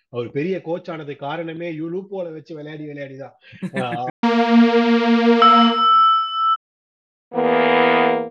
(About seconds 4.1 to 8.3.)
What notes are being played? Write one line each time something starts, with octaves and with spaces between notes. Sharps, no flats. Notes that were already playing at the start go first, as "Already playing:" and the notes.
A#3
E6
E2 E3 A#3 B3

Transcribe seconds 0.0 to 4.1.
அவர் பெரிய coach ஆனது காரணமே you லூப்போல வச்சு விளையாடி விளையாடி தான். ஆஹ்